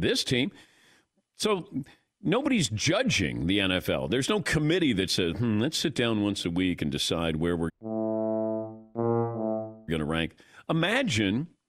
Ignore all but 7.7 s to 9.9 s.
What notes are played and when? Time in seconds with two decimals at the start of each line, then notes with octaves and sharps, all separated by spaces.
7.84 A2
8.96 A#2
9.33 A2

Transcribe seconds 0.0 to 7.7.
this team. So nobody's judging the NFL. There's no committee that says, hmm, let's sit down once a week and decide where we're